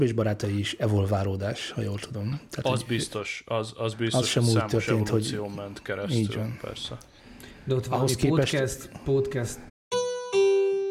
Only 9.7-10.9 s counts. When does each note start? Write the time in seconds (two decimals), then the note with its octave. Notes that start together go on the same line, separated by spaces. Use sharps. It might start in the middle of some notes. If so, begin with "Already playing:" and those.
9.92 B4
10.33 G4